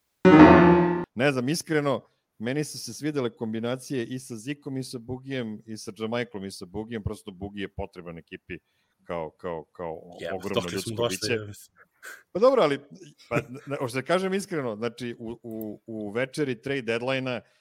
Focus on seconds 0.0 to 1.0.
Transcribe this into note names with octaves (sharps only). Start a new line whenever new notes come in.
F#3
D#3
E2
F3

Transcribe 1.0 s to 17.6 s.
Ne znam, iskreno, meni su se svidele kombinacije i sa Zikom i sa Bugijem i sa Jamaiklom i sa Bugijem, prosto Bugi je potreban ekipi kao, kao, kao yeah, ogromno ljudsko biće. Pa dobro, ali, pa, da kažem iskreno, znači u, u, u večeri trade deadline-a